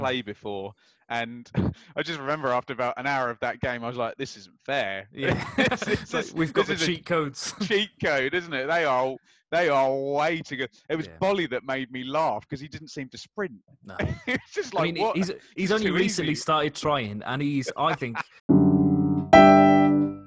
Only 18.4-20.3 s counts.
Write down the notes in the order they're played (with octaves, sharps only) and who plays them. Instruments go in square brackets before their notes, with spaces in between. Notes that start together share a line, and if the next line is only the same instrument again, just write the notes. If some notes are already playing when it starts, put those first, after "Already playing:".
[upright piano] F#2 D3 G3
[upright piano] G1 G2 D3 G3 D4 [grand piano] E5 G5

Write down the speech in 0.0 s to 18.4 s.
play before. And I just remember after about an hour of that game, I was like, "This isn't fair. yeah, This It's like we've got the cheat codes. cheat code, isn't it? They are they are way too good. It was Yeah. Boly that made me laugh because he didn't seem to sprint. no. it's just like I mean, what? he's he's only recently easy. started trying, and he's. I think,